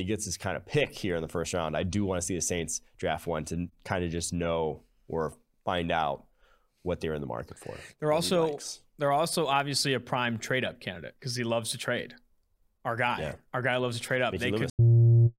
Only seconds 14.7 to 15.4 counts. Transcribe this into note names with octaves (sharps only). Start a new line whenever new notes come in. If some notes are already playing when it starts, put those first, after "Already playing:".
A#2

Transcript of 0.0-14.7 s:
he gets his kind of pick here in the first round. I do want to see the Saints draft one to kind of just know or find out what they're in the market for. They're also they're also obviously a prime trade up candidate because he loves to trade. Our guy, Yeah. our guy loves to trade up. Mickey they Loomis.